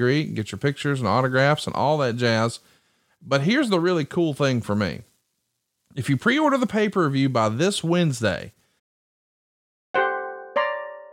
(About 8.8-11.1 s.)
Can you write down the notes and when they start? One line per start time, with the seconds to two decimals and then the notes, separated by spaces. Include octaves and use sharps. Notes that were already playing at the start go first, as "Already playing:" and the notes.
9.94 G4 A4 C5 F#5
10.56 C#5 D5 A#5 C6